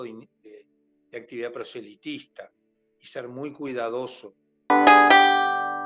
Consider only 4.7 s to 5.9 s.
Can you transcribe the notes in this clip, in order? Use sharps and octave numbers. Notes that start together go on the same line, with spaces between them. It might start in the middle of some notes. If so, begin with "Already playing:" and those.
Already playing: D3 G3 B3 D4
G#4
G4